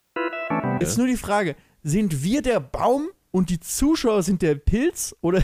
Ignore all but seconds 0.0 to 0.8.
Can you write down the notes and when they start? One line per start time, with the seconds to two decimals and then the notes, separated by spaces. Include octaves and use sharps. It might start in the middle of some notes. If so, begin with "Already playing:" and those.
0.16 E4 F4 B4
0.33 E5
0.50 E3 A3 C#4 D4
0.64 C3 G3 B3